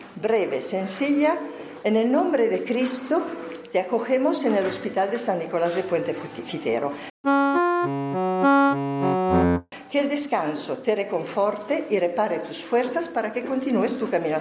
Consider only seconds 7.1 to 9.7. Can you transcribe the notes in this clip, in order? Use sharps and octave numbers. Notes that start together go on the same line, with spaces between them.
C#4
F4
C#3
F#3
C#4
C#3
F#3
F2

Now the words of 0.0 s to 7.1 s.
breve, sencilla, en el nombre de Cristo te acogemos en el Hospital de San Nicolás de Puente Fitero.